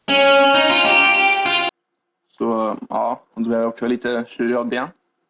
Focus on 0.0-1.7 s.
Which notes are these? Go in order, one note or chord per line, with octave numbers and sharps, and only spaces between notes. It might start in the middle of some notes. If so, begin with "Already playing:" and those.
C#4
D#4
F4
G4
F4